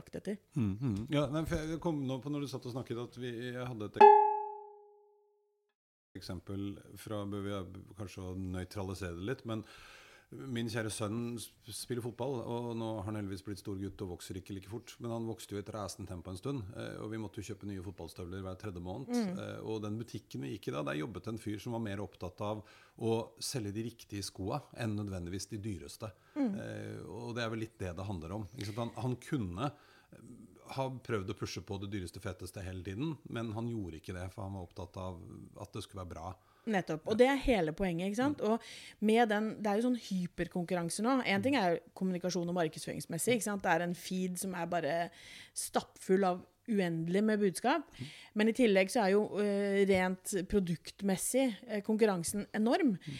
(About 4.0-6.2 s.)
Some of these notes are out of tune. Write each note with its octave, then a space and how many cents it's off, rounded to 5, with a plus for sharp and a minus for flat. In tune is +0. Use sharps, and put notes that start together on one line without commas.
G#4 -5 A5 -40